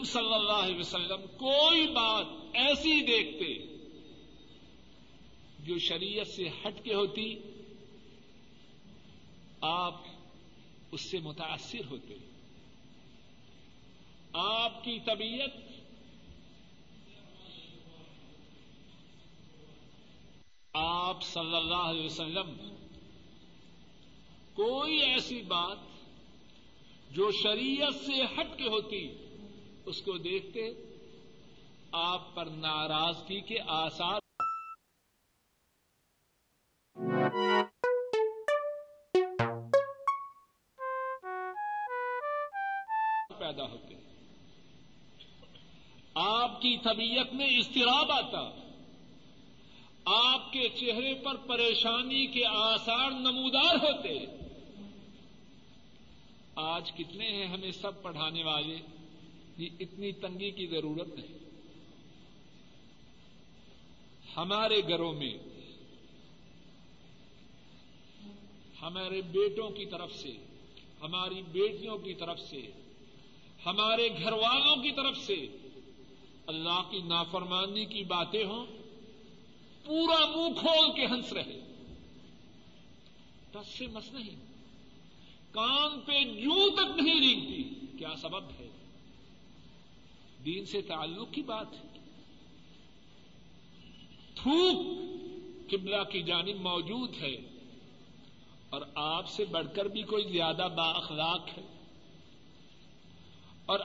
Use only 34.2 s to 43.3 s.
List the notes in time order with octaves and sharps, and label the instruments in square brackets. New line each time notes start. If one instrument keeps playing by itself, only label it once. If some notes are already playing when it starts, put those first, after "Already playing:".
[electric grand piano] E6
[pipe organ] B2 D3 F3 A3 C4 F#4
G#3 F#4 A#4 B5
[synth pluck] B4
A4
D5
F#4
A#2
C#5
C#6
[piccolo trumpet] C5
F#4
G#5
B4
D5
G5
A5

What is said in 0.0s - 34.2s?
صلی اللہ علیہ وسلم کوئی بات ایسی دیکھتے جو شریعت سے ہٹ کے ہوتی، آپ اس سے متاثر ہوتے۔ آپ کی طبیعت آپ صلی اللہ علیہ وسلم، کوئی ایسی بات جو شریعت سے ہٹ کے ہوتی، اس کو دیکھتے آپ پر ناراضگی کے آثار